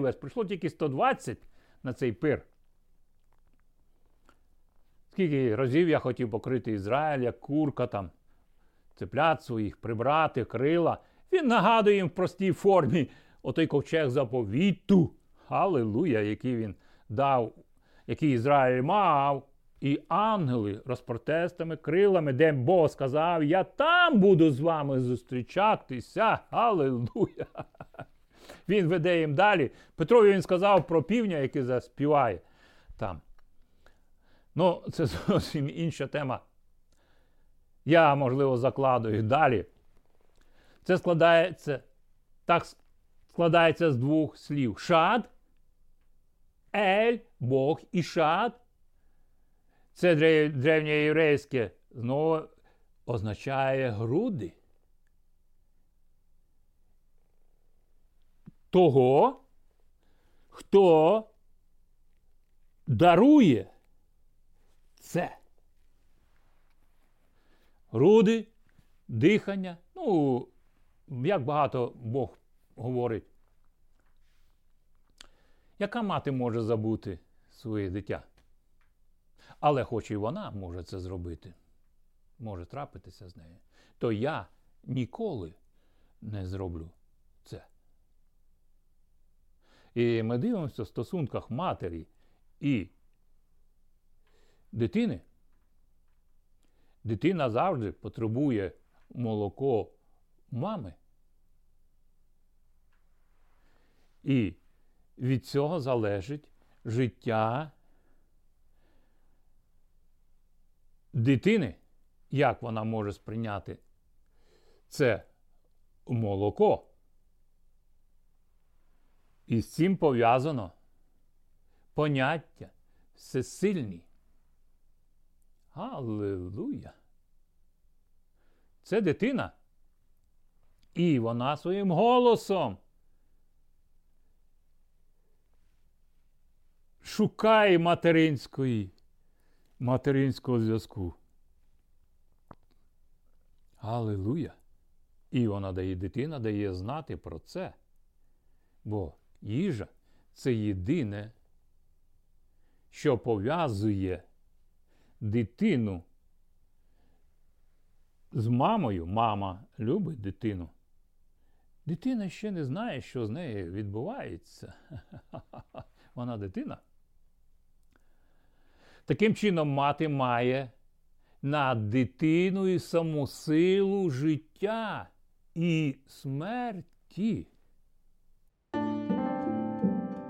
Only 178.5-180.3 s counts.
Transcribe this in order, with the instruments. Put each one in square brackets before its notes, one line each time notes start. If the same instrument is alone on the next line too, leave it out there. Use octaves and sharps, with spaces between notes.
[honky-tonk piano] A2 [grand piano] D4
[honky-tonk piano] G3 B3 [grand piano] D4
[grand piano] C4
D4
[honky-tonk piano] A2
G3 B3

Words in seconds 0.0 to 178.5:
весь, прийшло тільки 120 на цей пир. Скільки разів я хотів покрити Ізраїль, як курка там, цеплят своїх, прибрати крила. Він нагадує їм в простій формі отой ковчег заповіту. Аллилуйя, який він дав, який Ізраїль мав і ангели розпротестами, крилами, де Бог сказав, я там буду з вами зустрічатися. Аллилуйя! Він веде їм далі. Петрові він сказав про півня, який заспіває там. Ну, це зовсім інша тема. Я, можливо, закладую далі. Це складається так складається з двох слів. Шад, Ель, Бог і шад це древньоєврейське знову означає груди. Того, хто дарує це. Груди, дихання. Ну, як багато Бог говорить. Яка мати може забути своє дитя? Але хоч і вона може це зробити, може трапитися з нею, то я ніколи не зроблю це. І ми дивимося в стосунках матері і дитини. Дитина завжди потребує молоко мами. І від цього залежить життя дитини, як вона може сприйняти це молоко. І з цим пов'язано поняття всесильний. Аллилуйя! Це дитина. І вона своїм голосом шукає материнської материнського зв'язку. Аллилуйя! І вона дає дитина дає знати про це. Бо їжа це єдине, що пов'язує дитину з мамою. Мама любить дитину. Дитина ще не знає, що з нею відбувається. Вона дитина. Таким чином, мати має над дитиною саму силу життя і смерті.